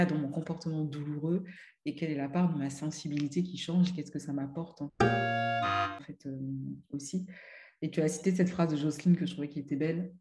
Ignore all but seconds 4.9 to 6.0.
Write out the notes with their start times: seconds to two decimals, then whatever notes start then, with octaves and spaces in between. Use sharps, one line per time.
5.01 A#2 G4 C#5 F5
5.62 G2 F4 D#6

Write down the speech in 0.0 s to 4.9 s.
dans mon comportement douloureux et quelle est la part de ma sensibilité qui change, qu'est-ce que ça m'apporte, en